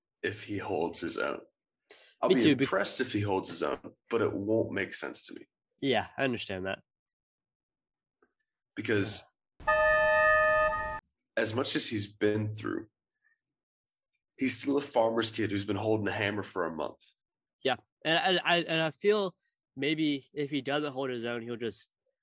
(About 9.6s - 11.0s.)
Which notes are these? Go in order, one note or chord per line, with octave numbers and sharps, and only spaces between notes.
D#5 A5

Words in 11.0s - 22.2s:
as much as he's been through, he's still a farmer's kid who's been holding a hammer for a month. Yeah, and I, and I feel maybe if he doesn't hold his own, he'll just